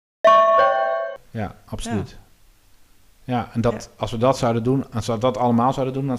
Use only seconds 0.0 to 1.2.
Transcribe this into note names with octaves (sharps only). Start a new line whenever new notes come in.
E5 C#6
C5 C#5 G5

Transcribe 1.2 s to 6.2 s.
ja absoluut. Ja, en dat, als we dat zouden doen, als we dat allemaal zouden doen, dan